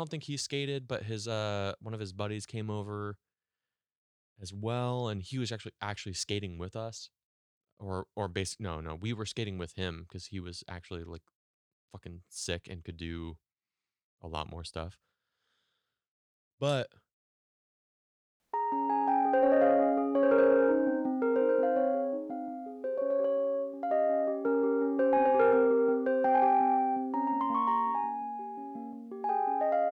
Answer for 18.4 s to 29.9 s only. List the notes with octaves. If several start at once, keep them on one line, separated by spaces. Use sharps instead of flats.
G#4 A#5
C#4 A#5
G#4 G#5
C#4 G5
G#4
C5
C#4 C#5
D#5
G#4 F5
C#4
G#4
C#4 C#5
C5
G#4 A#4
C5
C#4
D#4
C4
C4
G#4 A#4
C5
D#4
C5
C4 F5
C4 C#5
G#4
D#4
C4 F5
C4
G#4
G4 C5
C#4 C#5
C#5
G4
C#5
C#4
G4
C#4
F5
G4 D#5
C#4
G4
C#4 A#4
G4
C#4
G4 C5
C4 G#5
C5
G4
A#4
C4 A#4
G4
C4
G4 C5
C4 G5
G#5
G4 G5
C4
G4
C4
C#4 A#5
A#3 A#5
C6
A#3 C#6
G4 A#5
C#4
G#5
A#3
A#3
G4
C#4
A#3
A#3
G4
G#5
G#4 G5
C#4
G#4 D#5
F5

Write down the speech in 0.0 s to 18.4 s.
don't think he skated but his uh one of his buddies came over as well and he was actually actually skating with us or or basic no no we were skating with him cuz he was actually like fucking sick and could do a lot more stuff. But